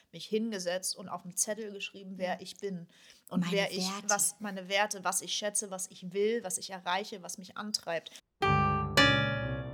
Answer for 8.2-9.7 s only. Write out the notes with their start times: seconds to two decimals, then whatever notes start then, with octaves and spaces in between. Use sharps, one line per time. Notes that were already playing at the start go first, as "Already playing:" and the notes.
8.42 C#2 G2 D3 G4
8.97 C#2 A#2 C#4 D5
9.40 C2